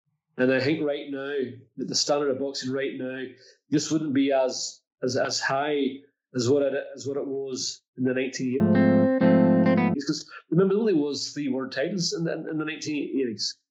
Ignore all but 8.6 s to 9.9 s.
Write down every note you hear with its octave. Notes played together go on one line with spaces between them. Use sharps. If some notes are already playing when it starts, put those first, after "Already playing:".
Already playing: G#2 F3 A3
C4
G#2 F3 A3 C4
C4
B3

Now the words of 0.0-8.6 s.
And I think right now that the standard of boxing right now just wouldn't be as as as high as what it as what it was in the 1980s.